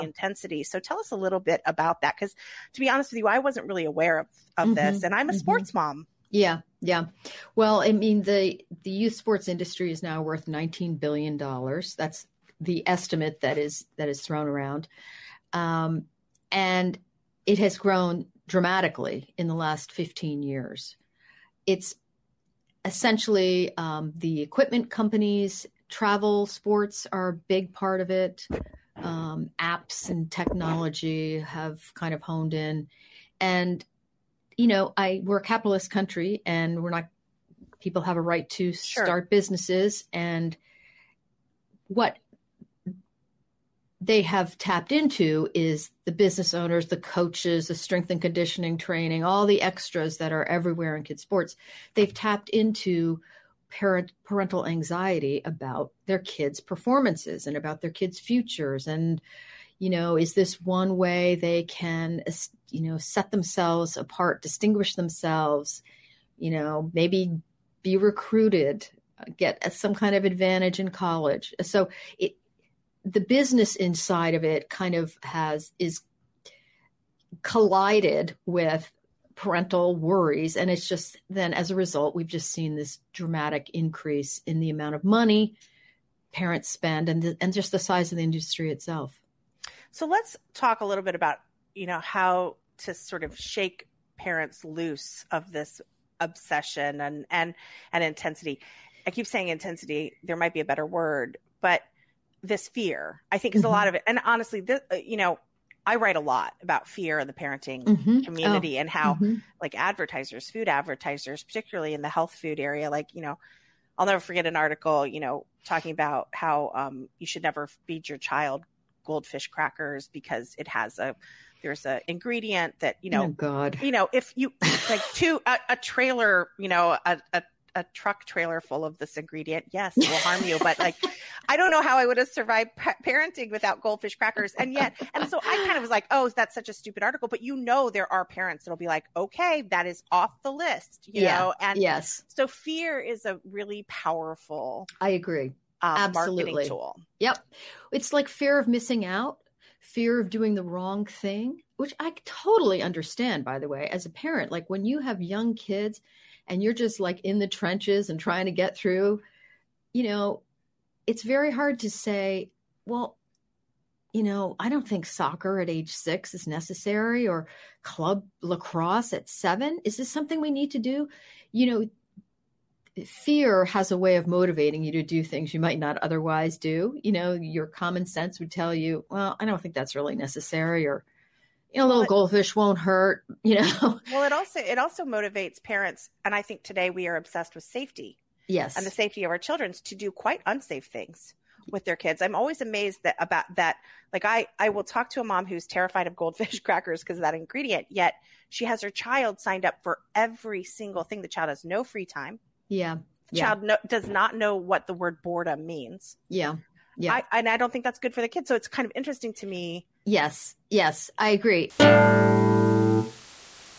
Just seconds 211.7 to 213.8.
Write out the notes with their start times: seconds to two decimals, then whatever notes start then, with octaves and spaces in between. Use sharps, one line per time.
211.80 A2 G3 D4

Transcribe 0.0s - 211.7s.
the intensity. So tell us a little bit about that. Cause to be honest with you, I wasn't really aware of, of mm-hmm. this and I'm a mm-hmm. sports mom. Yeah, yeah. Well, I mean the the youth sports industry is now worth 19 billion dollars. That's the estimate that is that is thrown around. Um, and it has grown dramatically in the last 15 years. It's essentially um, the equipment companies, travel, sports are a big part of it. Um, apps and technology have kind of honed in. And you know, I we're a capitalist country and we're not people have a right to sure. start businesses and what they have tapped into is the business owners, the coaches, the strength and conditioning training, all the extras that are everywhere in kids sports. They've tapped into parent parental anxiety about their kids' performances and about their kids' futures and you know, is this one way they can, you know, set themselves apart, distinguish themselves, you know, maybe be recruited, get some kind of advantage in college. So it, the business inside of it kind of has, is collided with parental worries. And it's just then as a result, we've just seen this dramatic increase in the amount of money parents spend and, the, and just the size of the industry itself. So let's talk a little bit about, you know, how to sort of shake parents loose of this obsession and and and intensity. I keep saying intensity. There might be a better word, but this fear, I think, is mm-hmm. a lot of it. And honestly, this, you know, I write a lot about fear in the parenting mm-hmm. community oh. and how, mm-hmm. like, advertisers, food advertisers, particularly in the health food area, like, you know, I'll never forget an article, you know, talking about how um, you should never feed your child goldfish crackers because it has a there's a ingredient that you know oh god you know if you like to a, a trailer you know a, a a truck trailer full of this ingredient, yes, it will harm you. But like, I don't know how I would have survived pa- parenting without goldfish crackers. And yet, and so I kind of was like, oh, that's such a stupid article. But you know, there are parents that'll be like, okay, that is off the list, you yeah. know? And yes. So fear is a really powerful. I agree. Um, Absolutely. tool. Yep. It's like fear of missing out, fear of doing the wrong thing, which I totally understand, by the way, as a parent. Like when you have young kids, and you're just like in the trenches and trying to get through, you know, it's very hard to say, well, you know, I don't think soccer at age six is necessary or club lacrosse at seven. Is this something we need to do? You know, fear has a way of motivating you to do things you might not otherwise do. You know, your common sense would tell you, well, I don't think that's really necessary or, you know, a little goldfish won't hurt, you know. Well, it also it also motivates parents, and I think today we are obsessed with safety. Yes, and the safety of our children to do quite unsafe things with their kids. I'm always amazed that about that. Like I, I will talk to a mom who's terrified of goldfish crackers because of that ingredient. Yet she has her child signed up for every single thing. The child has no free time. Yeah. The yeah. child no, does not know what the word boredom means. Yeah. Yeah. I, and I don't think that's good for the kids. So it's kind of interesting to me Yes, yes, I agree.